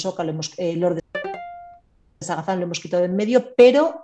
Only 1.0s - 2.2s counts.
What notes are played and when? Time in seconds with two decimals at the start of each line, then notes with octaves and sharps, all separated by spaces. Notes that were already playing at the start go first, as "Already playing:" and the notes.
1.15 D5
1.24 G4
1.34 F5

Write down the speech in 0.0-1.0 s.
Soca, lo hemos, Lord de